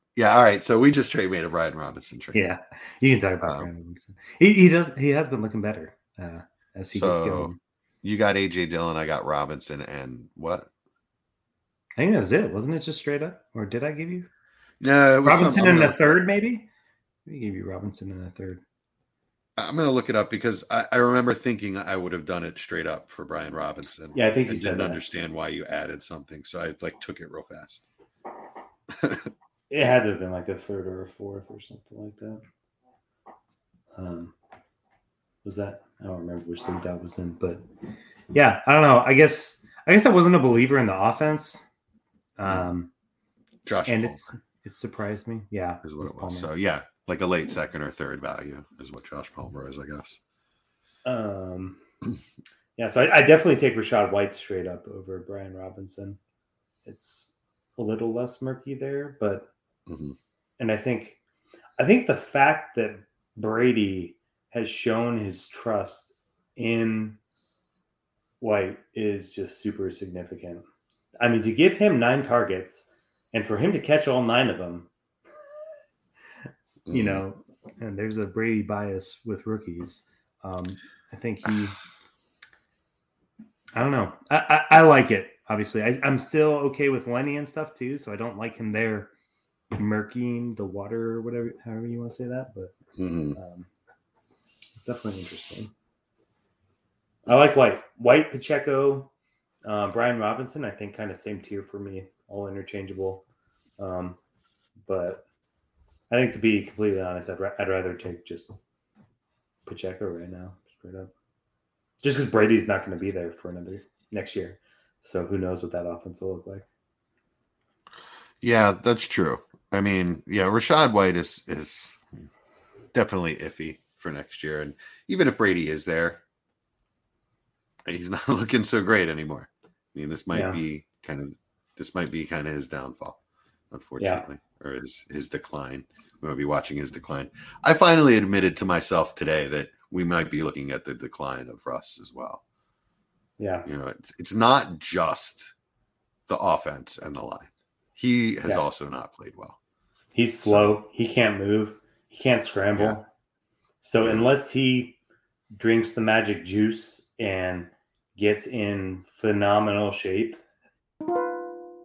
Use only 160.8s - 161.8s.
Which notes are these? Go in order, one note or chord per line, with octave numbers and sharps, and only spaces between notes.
D#4
F4
B4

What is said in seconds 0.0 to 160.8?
Yeah, all right. So we just trade made a Brian Robinson trade. yeah, you can talk about Um, Brian Robinson. He he does he has been looking better uh, as he gets going. You got AJ Dillon, I got Robinson, and what? I think that was it, wasn't it? Just straight up, or did I give you No, it was Robinson in the third? Maybe I gave you Robinson in the third. I'm gonna look it up because I, I remember thinking I would have done it straight up for Brian Robinson. Yeah, I think you didn't understand why you added something, so I like took it real fast. It had to have been like a third or a fourth or something like that. Um, was that? I don't remember which league that was in, but yeah, I don't know. I guess I guess I wasn't a believer in the offense, um, Josh and Palmer it's it surprised me. Yeah, is what it was. Palmer. So yeah, like a late second or third value is what Josh Palmer is, I guess. Um, yeah, so I, I definitely take Rachaad White straight up over Brian Robinson. It's a little less murky there, but Mhm. and I think I think the fact that Brady has shown his trust in White is just super significant. I mean, to give him nine targets and for him to catch all nine of them, you Mhm. know, and there's a Brady bias with rookies. Um, I think he, I don't know. I, I, I like it. Obviously, I, I'm still okay with Lenny and stuff too. So I don't like him there murking the water or whatever, however you want to say that. But Mhm. um, it's definitely interesting. I like White, White Pacheco, uh, Brian Robinson. I think kind of same tier for me, all interchangeable. Um, but I think to be completely honest, I'd, ra- I'd rather take just Pacheco right now, straight up. Just because Brady's not going to be there for another next year, so who knows what that offense will look like? Yeah, that's true. I mean, yeah, Rachaad White is is definitely iffy for next year, and even if Brady is there, he's not looking so great anymore. I mean, this might Yeah. be kind of this might be kind of his downfall, unfortunately, or his his decline. We might be watching his decline. I finally admitted to myself today that we might be looking at the decline of Russ as well. Yeah, You know, it's, it's not just the offense and the line. He has Yeah. also not played well. he's slow. He can't move. He can't scramble. So unless he drinks the magic juice and gets in phenomenal shape